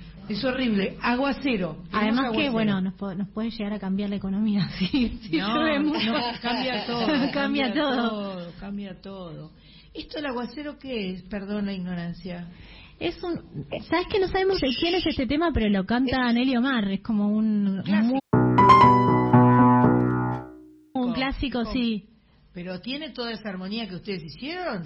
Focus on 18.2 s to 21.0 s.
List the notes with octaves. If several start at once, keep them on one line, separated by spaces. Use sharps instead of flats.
B1
G3 B5
C6
B2 B5
B1
B2
B3
B1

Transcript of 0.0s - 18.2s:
es horrible. Aguacero. Además que, bueno, nos, puede llegar a cambiar la economía. Sí, sí, no, cambia todo. cambia todo. Cambia todo. ¿Esto el aguacero qué es? Perdón la ignorancia. Es un, sabes que no sabemos de quién es este tema, pero lo canta Nelly Omar, es como un Clásico.